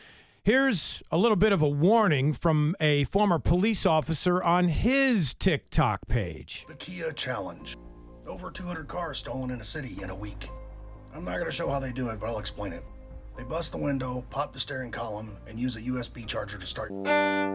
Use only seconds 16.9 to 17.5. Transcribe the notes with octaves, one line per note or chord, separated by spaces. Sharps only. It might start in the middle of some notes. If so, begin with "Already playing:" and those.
Already playing: G2
D4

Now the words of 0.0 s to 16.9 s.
Here's a little bit of a warning from a former police officer on his TikTok page. The Kia Challenge. Over 200 cars stolen in a city in a week. I'm not going to show how they do it, but I'll explain it. They bust the window, pop the steering column, and use a USB charger to start